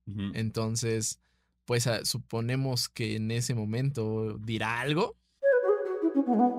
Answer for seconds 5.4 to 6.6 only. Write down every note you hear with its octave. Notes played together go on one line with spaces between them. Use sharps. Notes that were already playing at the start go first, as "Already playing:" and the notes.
C#5
B4
F#4
G#4
F#4
E4
C#4
B3
G#3
B3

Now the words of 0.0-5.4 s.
Entonces, pues ah, suponemos que en ese momento dirá algo.